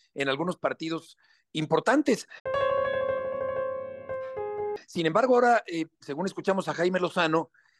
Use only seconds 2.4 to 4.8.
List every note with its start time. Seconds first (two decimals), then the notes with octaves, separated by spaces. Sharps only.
2.45 C5
2.54 C#5
2.61 C5
2.69 C#5
2.77 C5
2.85 C#5
2.93 C5
3.01 C#5
3.08 C5
3.17 C#5
3.25 C5
3.32 C#5
3.41 C5
3.48 C#5
3.56 C5
4.09 C5
4.37 G#4
4.58 G#4